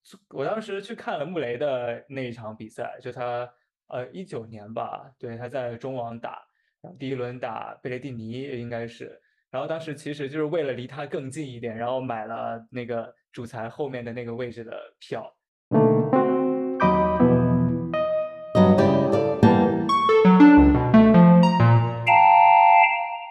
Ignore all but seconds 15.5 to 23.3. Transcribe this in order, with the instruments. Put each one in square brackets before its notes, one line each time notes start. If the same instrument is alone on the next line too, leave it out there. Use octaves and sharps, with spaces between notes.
[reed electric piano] B2 D3 D#3 A3 A#3
C4 F#4
D#2 F#3 D#5 B5 D6 G6
E2 B2 E3 F3 B3 E4
D#5
[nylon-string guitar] G2 F#3 B3 D#5
C#3 G#3 E4 G4 D5 G5
A4 D5 F5
E3 G3 A#3 B3 G5 A5
[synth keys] C#6
A4
F#3
D4
C#2
B2
A3
F3
A#5
A#2
[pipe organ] F5 G5 A5 A#5